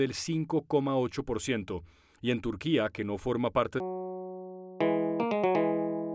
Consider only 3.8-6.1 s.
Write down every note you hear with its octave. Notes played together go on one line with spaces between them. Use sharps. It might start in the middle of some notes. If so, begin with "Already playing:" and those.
Already playing: F#3
E3 G#3
A#3
G#3
F#3
E3 G#3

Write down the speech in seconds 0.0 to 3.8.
del 5,8%, y en Turquía, que no forma parte